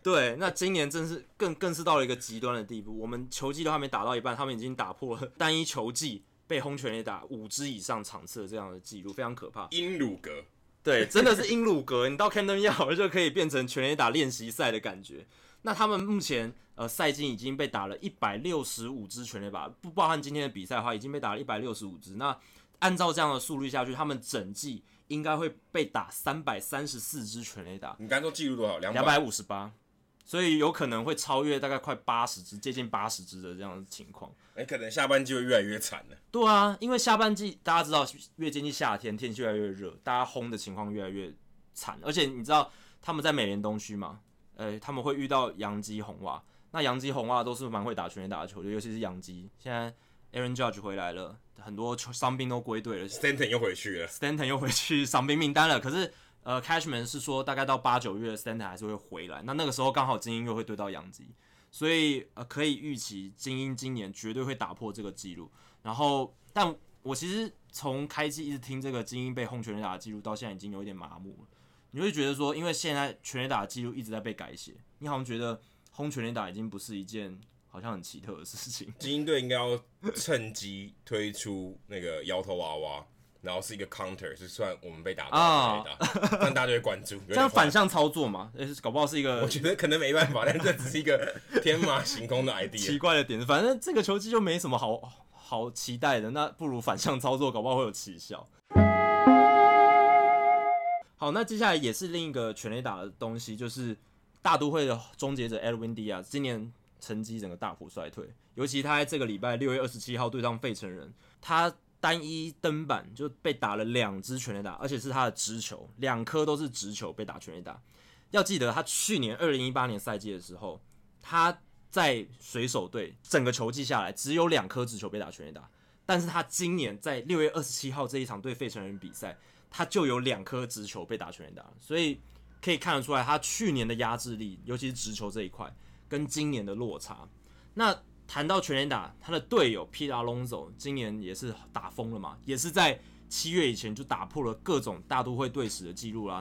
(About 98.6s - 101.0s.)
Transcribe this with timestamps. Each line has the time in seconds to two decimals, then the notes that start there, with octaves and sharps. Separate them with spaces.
98.76 F#2 G#3 G#4 E5
99.27 C4 F5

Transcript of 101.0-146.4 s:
好，那接下来也是另一个全垒打的东西，就是 大都会的终结者 Edwin Diaz 今年。成绩整个大幅衰退，尤其他在这个礼拜六月二十七号对上费城人，他单一登板就被打了两支全垒打，而且是他的直球，两颗都是直球被打全垒打。要记得他去年二零一八年赛季的时候，他在水手队整个球季下来只有两颗直球被打全垒打，但是他今年在六月二十七号这一场对费城人比赛，他就有两颗直球被打全垒打，所以可以看得出来他去年的压制力，尤其是直球这一块。跟今年的落差。那 谈到全垒打，他的队友 Pete Alonso 今年也是打疯了嘛，也是在七月以前就打破了各种大都会队史的记录啦。